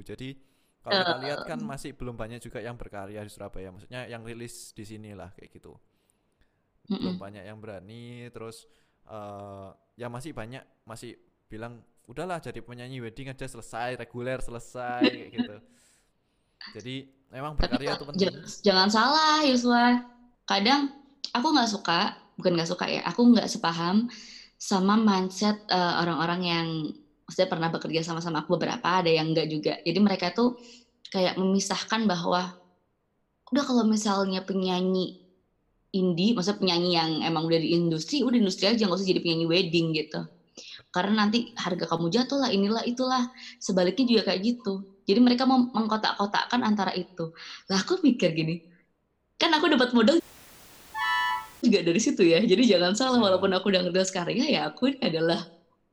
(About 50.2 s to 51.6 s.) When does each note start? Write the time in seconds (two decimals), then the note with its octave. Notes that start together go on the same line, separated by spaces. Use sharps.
50.95 A5
50.98 C#6
51.01 B5
51.04 E6